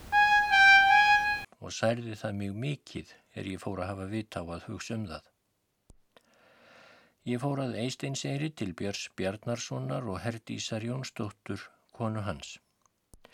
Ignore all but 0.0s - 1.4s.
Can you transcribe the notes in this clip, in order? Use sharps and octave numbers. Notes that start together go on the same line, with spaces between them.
G#5
G5
G#5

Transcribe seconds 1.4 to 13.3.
og særði það mjög mikið er ég fór að hafa vita á að hugsa um það. Ég fór að Eisteinseyri til Björns Bjarnarssonar og Herdísar Jónsdóttur, konu hans.